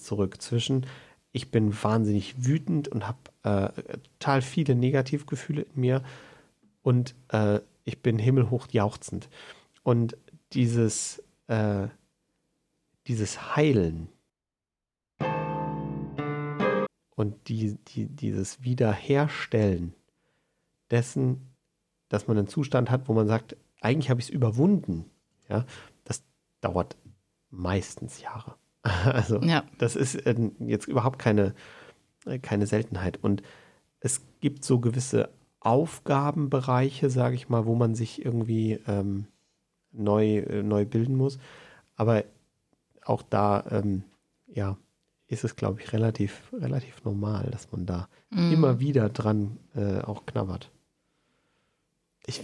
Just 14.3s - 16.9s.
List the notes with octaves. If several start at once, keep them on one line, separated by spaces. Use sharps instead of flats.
C#2 D#3 C5 A5
D3
G3 A#3 G#4 C5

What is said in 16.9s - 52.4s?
und die, die, dieses Wiederherstellen dessen, dass man einen Zustand hat, wo man sagt, eigentlich habe ich es überwunden, ja, das dauert meistens Jahre. Also Ja. das ist äh, jetzt überhaupt keine, äh, keine Seltenheit. Und es gibt so gewisse Aufgabenbereiche, sage ich mal, wo man sich irgendwie ähm, neu, äh, neu bilden muss. Aber auch da, ähm, ja, ist es, glaube ich, relativ, relativ normal, dass man da immer wieder dran äh, auch knabbert. Ich